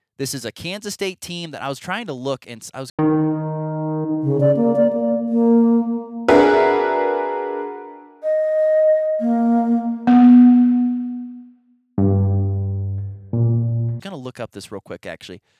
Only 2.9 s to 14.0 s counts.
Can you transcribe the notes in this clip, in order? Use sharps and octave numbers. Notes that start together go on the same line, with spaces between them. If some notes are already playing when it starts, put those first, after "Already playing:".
D#3
C#3
D5
A#3
D5
A#3
A#3
D4 F#4 G#4 A#4 B4 E5
D#5
A#3
B3
G2
A#2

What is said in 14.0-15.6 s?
going to look up this real quick actually.